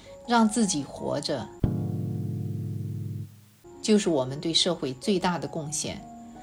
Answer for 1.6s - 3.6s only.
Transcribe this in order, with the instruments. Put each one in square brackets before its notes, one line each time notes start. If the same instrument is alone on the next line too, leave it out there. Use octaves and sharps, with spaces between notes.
[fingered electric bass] G#2 B2 D3 F3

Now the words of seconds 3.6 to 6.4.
就是我们对社会最大的贡献。